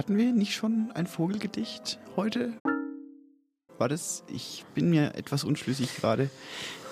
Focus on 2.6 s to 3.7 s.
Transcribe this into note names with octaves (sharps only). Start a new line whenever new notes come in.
C#4 D#4 A#4 E6 F6 A6